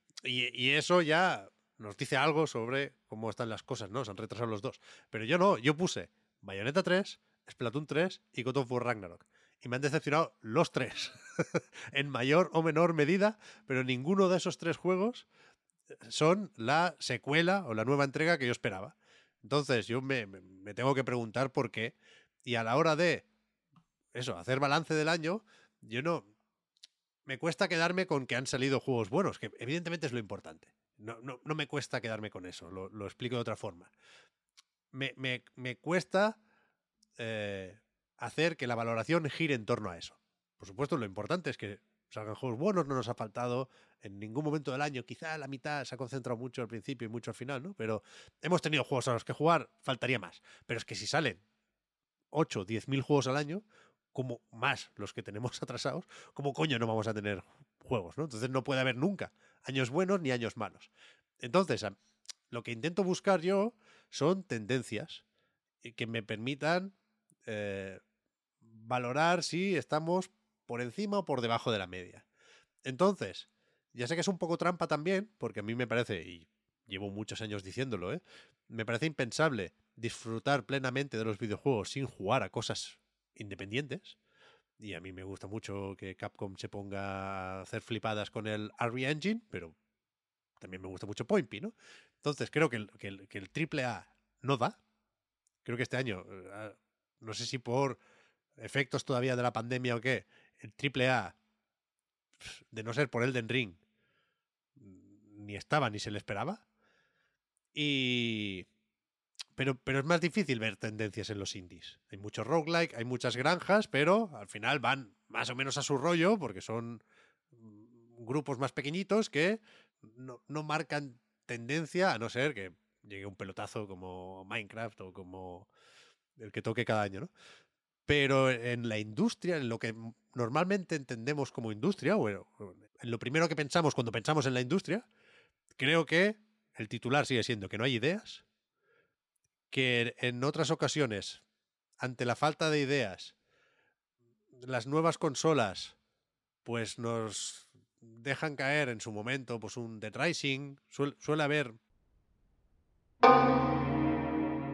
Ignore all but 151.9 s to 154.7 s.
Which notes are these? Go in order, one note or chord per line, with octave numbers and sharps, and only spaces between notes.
D#2 C#3 B3 C4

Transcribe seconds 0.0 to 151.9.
y, y eso ya nos dice algo sobre cómo están las cosas, ¿no? Se han retrasado los dos. Pero yo no, yo puse Bayonetta 3, Splatoon 3 y God of War Ragnarok. Y me han decepcionado los tres, en mayor o menor medida, pero ninguno de esos tres juegos son la secuela o la nueva entrega que yo esperaba. Entonces yo me, tengo que preguntar por qué. Y a la hora de eso, hacer balance del año, yo no. Me cuesta quedarme con que han salido juegos buenos, que evidentemente es lo importante. No, no, no me cuesta quedarme con eso, lo, lo explico de otra forma. Me, me- me cuesta eh, hacer que la valoración gire en torno a eso. Por supuesto, lo importante es que salgan juegos buenos, no nos ha faltado en ningún momento del año. Quizá la mitad se ha concentrado mucho al principio y mucho al final, ¿no? Pero hemos tenido juegos a los que jugar, faltaría más. Pero es que si salen 8, 10 mil juegos al año, como más los que tenemos atrasados, ¿cómo coño no vamos a tener juegos? ¿no? Entonces no puede haber nunca años buenos ni años malos. Entonces, lo que intento buscar yo son tendencias y que me permitan eh, valorar si estamos por encima o por debajo de la media. Entonces, ya sé que es un poco trampa también, porque a mí me parece, y llevo muchos años diciéndolo, ¿eh? me parece impensable disfrutar plenamente de los videojuegos sin jugar a cosas independientes. Y a mí me gusta mucho que Capcom se ponga a hacer flipadas con el RE Engine, pero también me gusta mucho Point ¿no? Entonces creo que el, que el, que el AAA no da. Creo que este año, eh, no sé si por efectos todavía de la pandemia o qué, el AAA, de no ser por Elden Ring, ni estaba ni se le esperaba. Y. Pero, pero es más difícil ver tendencias en los indies. Hay muchos roguelike, hay muchas granjas, pero al final van más o menos a su rollo porque son mm, grupos más pequeñiñitos que no, no marcan tendencia a no ser que llegue un pelotazo como Minecraft o como el que toque cada año, ¿no? Pero en la industria, en lo que normalmente entendemos como industria, o en lo primero que pensamos cuando pensamos en la industria, creo que el titular sigue siendo que no hay ideas, que en otras ocasiones, ante la falta de ideas, las nuevas consolas, pues nos dejan caer en su momento pues un Dead Rising, suele, haber,